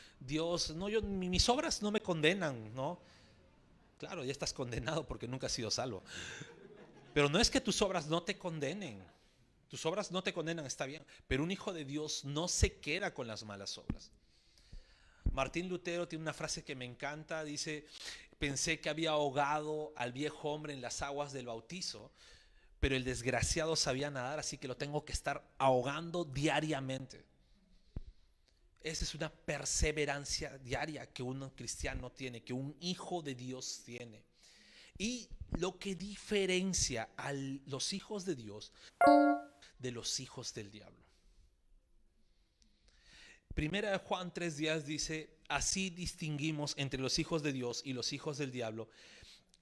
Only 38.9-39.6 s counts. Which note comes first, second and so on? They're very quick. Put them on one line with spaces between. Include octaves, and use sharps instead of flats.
F5 C#5 D4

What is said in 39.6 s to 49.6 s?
de los hijos del diablo. Primera de Juan 3 días dice, así distinguimos entre los hijos de Dios y los hijos del diablo.